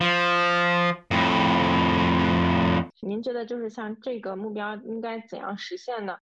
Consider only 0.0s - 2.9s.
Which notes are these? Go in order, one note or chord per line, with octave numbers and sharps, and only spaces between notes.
F3
F2 A2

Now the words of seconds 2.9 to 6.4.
您觉得就是像这个目标应该怎样实现呢？